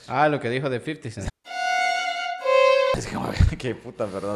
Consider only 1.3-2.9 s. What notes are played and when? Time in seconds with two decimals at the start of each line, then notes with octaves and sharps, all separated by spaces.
1.50 F5 F#5
2.41 C5 C#5